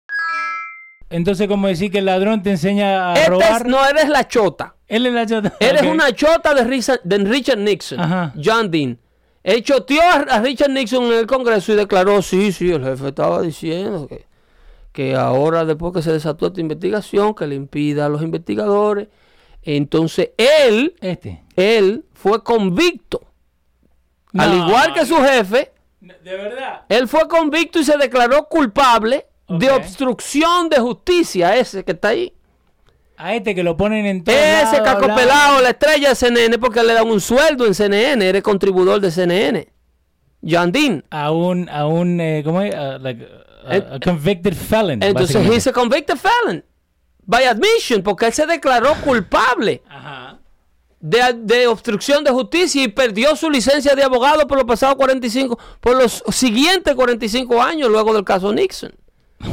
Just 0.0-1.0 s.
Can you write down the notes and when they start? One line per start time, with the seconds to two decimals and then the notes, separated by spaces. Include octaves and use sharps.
0.09 G#6
0.19 E6
0.28 D7
0.38 C7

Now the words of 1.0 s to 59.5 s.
Entonces, como decir que el ladrón te enseña a Este es- robar. no eres la chota. Él es la chota. Eres Ok. una chota de Richard, de Richard Nixon, Ajá. John Dean. Él choteó a Richard Nixon en el Congreso y declaró, sí, sí, el jefe estaba diciendo que, que ahora después que se desató esta investigación, que le impida a los investigadores. Entonces él, Este. él fue convicto. Al igual que su jefe, De verdad. él fue convicto y se declaró culpable de obstrucción de justicia, ese que está ahí. A este que lo ponen en todo. Ese caco pelado, la estrella de CNN, porque le dan un sueldo en CNN, eres contribuidor de CNN. John Dean. A un, a un, eh, ¿cómo es? A, like, a- a convicted felon. Entonces, he's a convicted felon. By admission, porque él se declaró culpable Ajá. de, de obstrucción de justicia y perdió su licencia de abogado por los pasados 45, por los siguientes 45 años luego del caso Nixon.